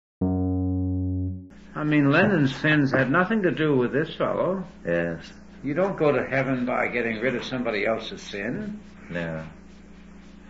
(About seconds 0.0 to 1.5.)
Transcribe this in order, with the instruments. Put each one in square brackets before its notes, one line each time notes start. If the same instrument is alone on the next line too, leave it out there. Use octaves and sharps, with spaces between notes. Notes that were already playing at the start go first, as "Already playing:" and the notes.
[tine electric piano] F#2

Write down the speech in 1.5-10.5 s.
I mean, Lennon's sins had nothing to do with this fellow. Yes. You don't go to heaven by getting rid of somebody else's sin. No.